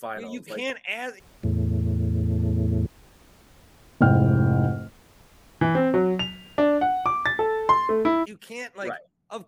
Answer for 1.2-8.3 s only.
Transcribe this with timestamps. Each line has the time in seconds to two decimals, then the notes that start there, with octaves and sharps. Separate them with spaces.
1.43 E2 A2
4.01 F1 G#2 E4 G5 F6
5.61 E3
5.75 C4
5.94 F#3
6.19 F7
6.58 D4
6.81 F#5
7.06 D6
7.26 A6
7.39 A4
7.69 C6
7.89 A3
8.05 E4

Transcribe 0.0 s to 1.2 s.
final. You can't ask.